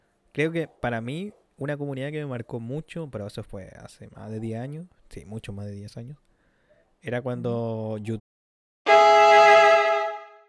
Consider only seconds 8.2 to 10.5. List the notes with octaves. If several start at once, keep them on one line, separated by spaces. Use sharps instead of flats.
G#4 E5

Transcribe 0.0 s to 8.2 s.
Creo que para mí, una comunidad que me marcó mucho, pero eso fue hace más de 10 años, sí, mucho más de 10 años. Era cuando